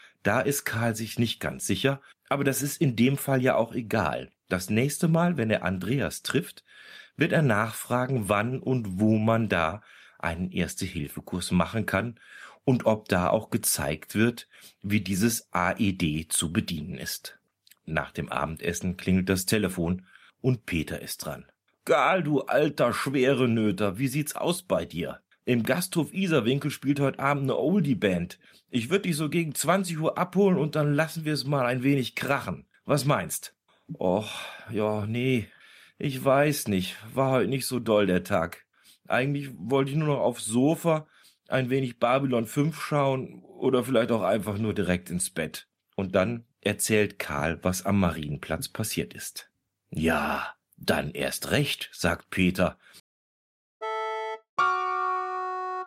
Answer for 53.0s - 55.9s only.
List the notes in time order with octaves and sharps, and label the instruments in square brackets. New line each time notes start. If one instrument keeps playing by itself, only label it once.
[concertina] A4 E5
[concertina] F#4 [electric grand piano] C#6 D6 F6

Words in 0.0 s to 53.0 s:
Da ist Karl sich nicht ganz sicher, aber das ist in dem Fall ja auch egal. Das nächste Mal, wenn er Andreas trifft, wird er nachfragen, wann und wo man da einen Erste-Hilfe-Kurs machen kann und ob da auch gezeigt wird, wie dieses AED zu bedienen ist. Nach dem Abendessen klingelt das Telefon und Peter ist dran. Karl, du alter schwere Nöter, wie sieht's aus bei dir? Im Gasthof Iserwinkel spielt heute Abend eine Oldie-Band. Ich würde dich so gegen 20 Uhr abholen und dann lassen wir es mal ein wenig krachen. Was meinst? Och, ja, nee. Ich weiß nicht. War heute nicht so doll der Tag. Eigentlich wollte ich nur noch aufs Sofa, ein wenig Babylon 5 schauen oder vielleicht auch einfach nur direkt ins Bett. Und dann erzählt Karl, was am Marienplatz passiert ist. Ja, dann erst recht, sagt Peter.